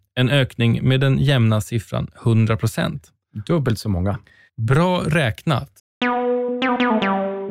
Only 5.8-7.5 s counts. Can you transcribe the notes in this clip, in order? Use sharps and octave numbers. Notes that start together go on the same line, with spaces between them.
B3
C4
B3
B3
A3
G3